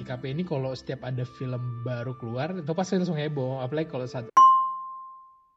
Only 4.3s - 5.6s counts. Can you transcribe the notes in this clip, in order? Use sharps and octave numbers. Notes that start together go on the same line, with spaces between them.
C6